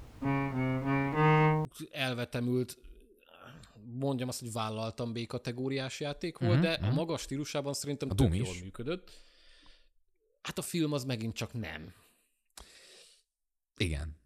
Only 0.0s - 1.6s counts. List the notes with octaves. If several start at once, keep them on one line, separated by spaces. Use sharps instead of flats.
C#3
C3
C#3
D#3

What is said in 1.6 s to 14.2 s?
elvetemült, mondjam azt, hogy vállaltam B-kategóriás játék volt, uh-huh, de a magas stílusában szerintem a tök jól működött. Hát a film az megint csak nem. Igen.